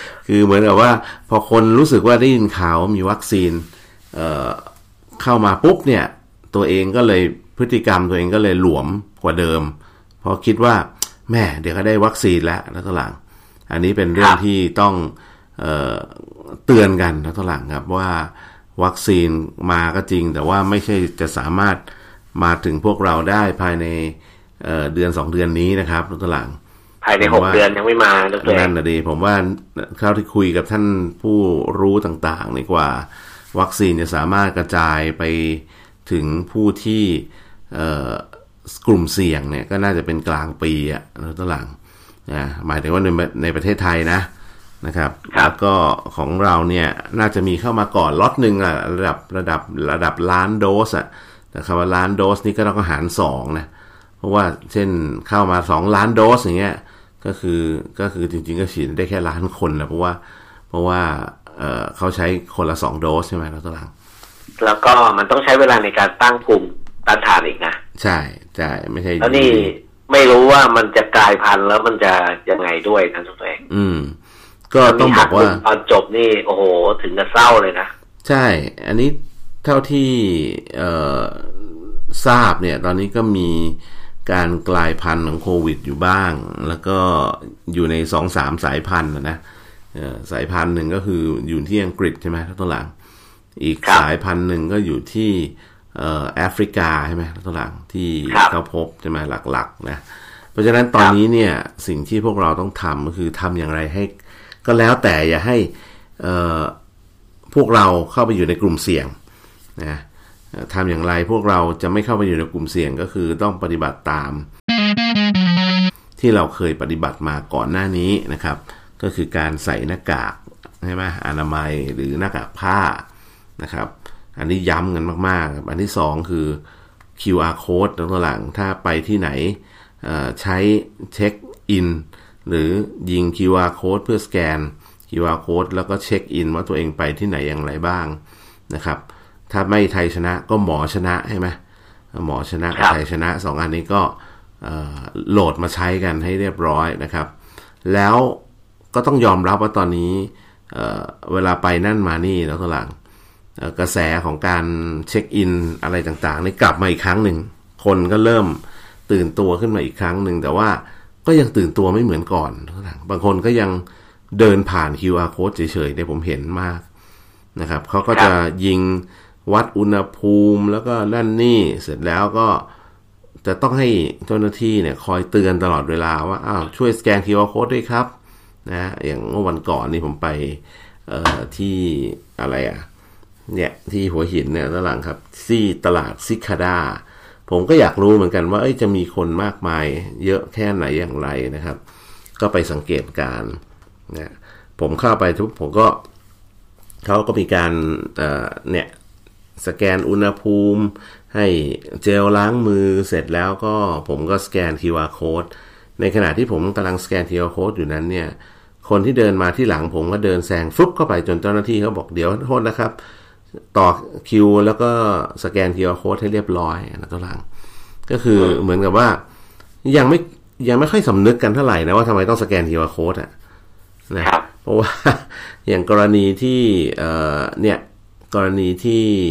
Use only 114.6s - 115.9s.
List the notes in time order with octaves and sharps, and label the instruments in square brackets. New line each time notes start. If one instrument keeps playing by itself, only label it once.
[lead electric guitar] A#3
G#3
A#3
G#3
F#3
F3
F#3